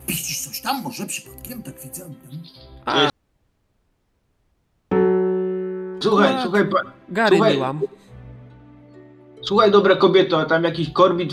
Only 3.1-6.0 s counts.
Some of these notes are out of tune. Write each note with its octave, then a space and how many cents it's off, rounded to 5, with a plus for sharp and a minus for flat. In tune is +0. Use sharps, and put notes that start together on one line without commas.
F#3 +10 A4 -5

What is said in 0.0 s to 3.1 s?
piścisz coś tam może przypadkiem? Tak widzę. E,